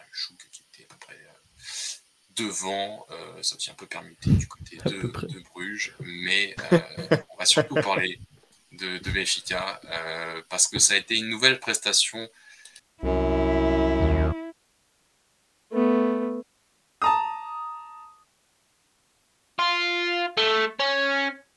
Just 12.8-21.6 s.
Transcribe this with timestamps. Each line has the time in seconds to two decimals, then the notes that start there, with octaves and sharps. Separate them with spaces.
13.03 C2 F#2 E4
14.00 D#2
15.72 A3 B3
17.02 A5 A#5 D#6
19.59 F4
20.38 A3
20.80 C#4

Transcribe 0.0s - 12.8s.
Chouk, qui était à peu près euh, devant, euh, ça un peu permuté du côté de, Bruges, mais euh, on va surtout parler de, de Benfica euh, parce que ça a été une nouvelle prestation